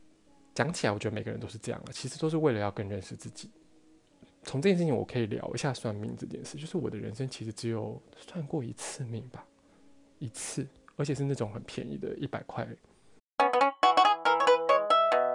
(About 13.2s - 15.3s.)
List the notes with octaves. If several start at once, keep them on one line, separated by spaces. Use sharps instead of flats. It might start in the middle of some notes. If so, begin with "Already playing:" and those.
B3 C#4
B3
C#4
E3 F#4
F#4
G#4
E3 A#4
C#5
B4
G#3 C#5
E5
B2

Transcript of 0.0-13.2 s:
讲起来我觉得每个人都是这样的，其实都是为了要更认识自己。从这件事情我可以聊一下算命这件事，就是我的人生其实只有算过一次命吧，一次，而且是那种很便宜的一百块。